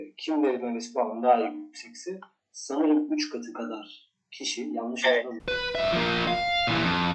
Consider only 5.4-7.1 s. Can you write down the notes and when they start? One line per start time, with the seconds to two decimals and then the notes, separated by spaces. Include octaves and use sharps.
5.48 B4
5.75 G2 E5
5.92 F3 A#3
6.27 F5
6.67 A#2 E3
6.82 F2